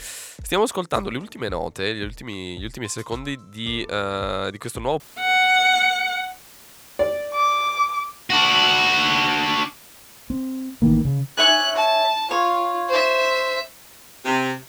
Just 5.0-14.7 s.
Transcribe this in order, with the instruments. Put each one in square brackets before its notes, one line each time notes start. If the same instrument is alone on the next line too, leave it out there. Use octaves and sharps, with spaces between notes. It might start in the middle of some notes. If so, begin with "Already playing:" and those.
[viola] F#5
[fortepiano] D5
[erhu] D6
[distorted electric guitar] D4 F#4
[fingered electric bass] C4
A1 D#3 E3 A#3
C#3
[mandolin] C#5 E5 G#5 [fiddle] F#6
[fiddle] A5
[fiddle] F4 [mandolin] C#5
[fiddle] C5 E5
[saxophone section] C3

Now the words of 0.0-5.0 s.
Stiamo ascoltando le ultime note, gli ultimi, gli ultimi secondi di, uh, di, questo nuovo